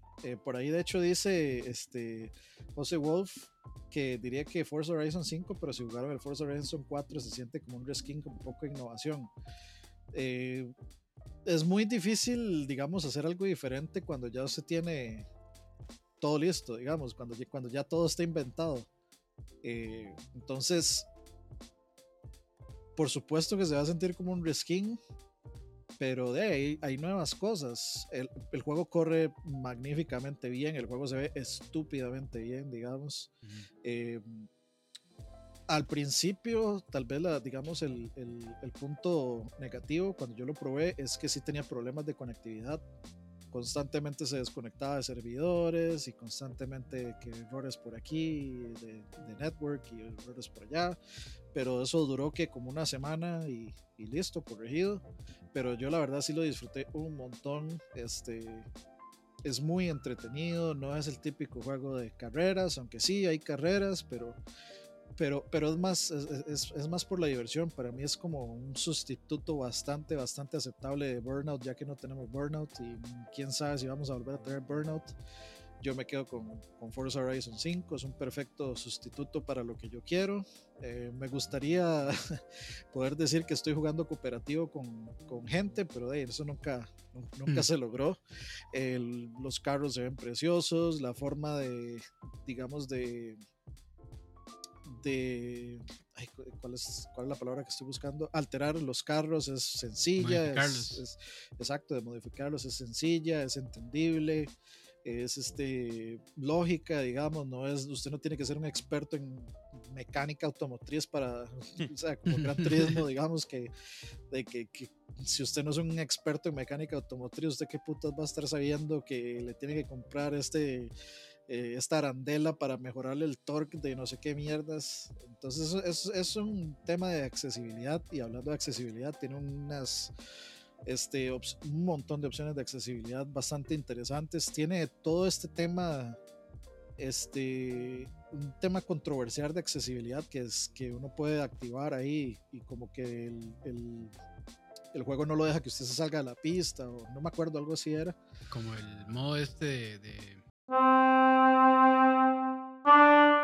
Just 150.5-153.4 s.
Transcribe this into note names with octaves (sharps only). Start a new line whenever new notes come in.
C4
D4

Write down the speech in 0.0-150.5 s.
Eh, por ahí de hecho dice este José Wolf que diría que Forza Horizon 5, pero si jugaron el Forza Horizon 4 se siente como un reskin con poco innovación. Eh, es muy difícil, digamos, hacer algo diferente cuando ya se tiene todo listo, digamos, cuando, cuando ya todo está inventado. Eh, entonces, por supuesto que se va a sentir como un reskin, pero de ahí hay nuevas cosas. El, juego corre magníficamente bien, el juego se ve estúpidamente bien, digamos. Eh, al principio, tal vez, la, digamos, el, el, punto negativo cuando yo lo probé es que sí tenía problemas de conectividad. Constantemente se desconectaba de servidores y constantemente que errores por aquí de, network y errores por allá, pero eso duró que como una semana y, listo, corregido, pero yo la verdad sí lo disfruté un montón, este es muy entretenido, no es el típico juego de carreras, aunque sí hay carreras, pero pero, pero es, más, es, es, más por la diversión. Para mí es como un sustituto bastante, bastante aceptable de Burnout, ya que no tenemos Burnout y quién sabe si vamos a volver a tener Burnout. Yo me quedo con, con Forza Horizon 5, es un perfecto sustituto para lo que yo quiero. Eh, me gustaría poder decir que estoy jugando cooperativo con, con gente, pero de eso nunca, nunca mm. se logró. los carros se ven preciosos, la forma de, digamos, de de ¿cuál, es, ¿cuál es la palabra que estoy buscando? Alterar los carros es sencilla, es, exacto, de modificarlos es sencilla, es entendible, es este, lógica, digamos, no es, usted no tiene que ser un experto en mecánica automotriz para, o sea, como Gran Turismo, digamos, que, de que, que, si usted no es un experto en mecánica automotriz, usted qué putas va a estar sabiendo que le tiene que comprar este eh, esta arandela para mejorarle el torque de no sé qué mierdas. Entonces es, es, un tema de accesibilidad y hablando de accesibilidad tiene unas... Este, un montón de opciones de accesibilidad bastante interesantes. Tiene todo este tema este un tema controversial de accesibilidad que es que uno puede activar ahí y como que el, el juego no lo deja que usted se salga de la pista o no me acuerdo, algo así era. Como el modo este de...